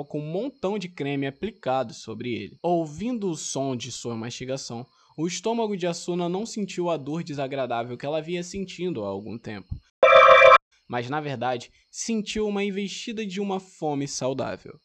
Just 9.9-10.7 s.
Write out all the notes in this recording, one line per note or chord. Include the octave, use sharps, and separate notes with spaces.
C5 C#5 D#5 E5 D6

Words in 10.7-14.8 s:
mas na verdade sentiu uma investida de uma fome saudável.